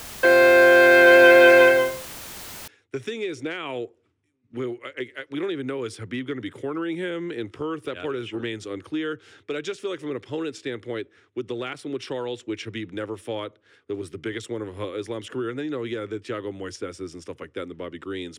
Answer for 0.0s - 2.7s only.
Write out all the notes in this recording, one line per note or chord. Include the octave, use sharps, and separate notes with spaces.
C3 F4 C5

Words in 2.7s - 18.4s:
The thing is now, we, I, I- we don't even know is Habib going to be cornering him in Perth. That part is, remains unclear. But I just feel like from an opponent standpoint, with the last one with Charles, which Habib never fought, that was the biggest one of uh, Islam's career, and then you know, yeah, the Thiago Moiseses and stuff like that, and the Bobby Greens.